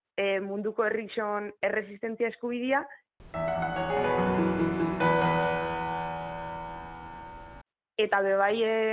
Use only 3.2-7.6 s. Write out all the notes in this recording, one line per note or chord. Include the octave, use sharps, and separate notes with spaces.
E2 E5
F#5
E2
F#5
E2 C#5
G#4
B2
B4
F#2
E3
E3
E3
E2 B4
E2 B4